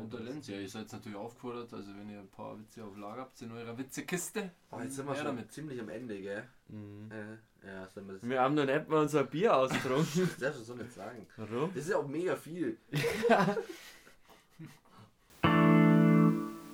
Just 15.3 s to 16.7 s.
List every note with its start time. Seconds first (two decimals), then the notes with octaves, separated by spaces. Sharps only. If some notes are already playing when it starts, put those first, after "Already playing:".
15.44 E3 A3 D4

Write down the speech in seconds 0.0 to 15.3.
Und der Lenz, ja, ihr seid natürlich aufgefordert, also wenn ihr ein paar Witze auf Lager habt in eurer Witzekiste, Oh, jetzt sind wir schon damit. ziemlich am Ende, gell? Mhm. Äh, ja, wir das, Wir haben noch nicht mal unser Bier ausgetrunken. das darfst du so nicht sagen. Warum? Das ist ja auch mega viel.